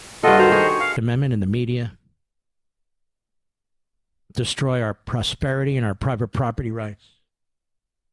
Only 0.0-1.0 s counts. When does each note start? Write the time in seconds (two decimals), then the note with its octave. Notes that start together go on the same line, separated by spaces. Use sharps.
0.23 G2 F4 A4 D#5 F#5
0.39 D#3 F#4 C5 A#5
0.52 G#4 C#6
0.80 F5